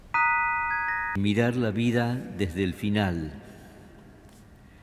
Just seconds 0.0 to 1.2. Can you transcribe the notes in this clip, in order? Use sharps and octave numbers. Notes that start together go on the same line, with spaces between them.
A#5 D#6 F#6 B6 D#7
G#6
A#6